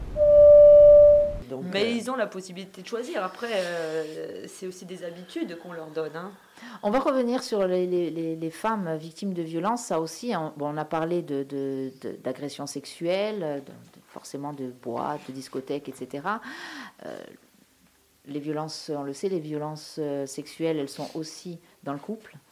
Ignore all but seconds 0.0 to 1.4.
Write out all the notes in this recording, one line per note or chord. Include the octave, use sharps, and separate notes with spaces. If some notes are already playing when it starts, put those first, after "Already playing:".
D5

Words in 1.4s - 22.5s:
Donc, Mais euh, ils ont la possibilité de choisir. Après, euh, c'est aussi des habitudes qu'on leur donne. hein. On va revenir sur les, les- les- les femmes victimes de violences. Ça aussi, on, bon, on a parlé de, de- de- d'agressions sexuelles, de- de- forcément de boîtes, de discothèques, etc. Euh, les violences, on le sait, les violences sexuelles, elles sont aussi dans le couple.